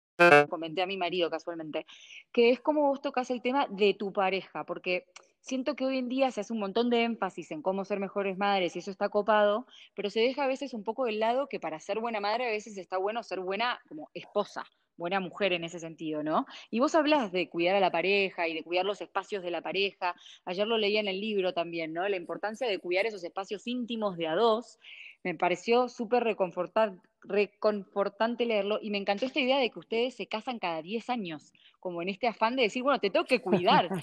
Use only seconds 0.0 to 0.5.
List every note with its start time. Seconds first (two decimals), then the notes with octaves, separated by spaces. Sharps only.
0.20 F3
0.31 D3